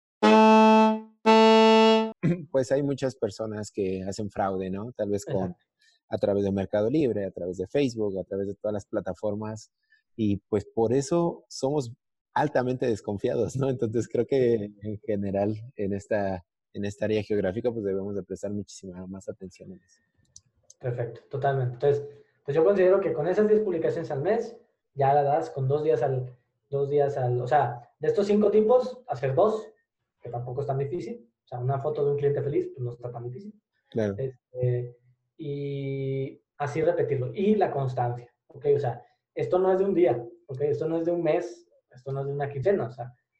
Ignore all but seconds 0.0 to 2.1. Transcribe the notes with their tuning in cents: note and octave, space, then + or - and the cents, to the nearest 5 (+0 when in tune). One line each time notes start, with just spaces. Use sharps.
A3 -10
A3 +15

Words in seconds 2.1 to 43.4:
pues hay muchas personas que hacen fraude, ¿no? Tal vez con, a través de Mercado Libre, a través de Facebook, a través de todas las plataformas. Y pues por eso somos altamente desconfiados, ¿no? Entonces creo que en general en esta, en esta área geográfica pues debemos de prestar muchísima más atención en eso. Perfecto, totalmente. Entonces, pues yo considero que con esas 10 publicaciones al mes, ya la das con dos días al, dos días al, o sea, de estos cinco tipos, hacer dos, que tampoco es tan difícil. O sea, una foto de un cliente feliz, pues no está tan difícil. Claro. Este, y así repetirlo. Y la constancia, ¿ok? O sea, esto no es de un día, ¿ok? Esto no es de un mes, esto no es de una quincena, o sea,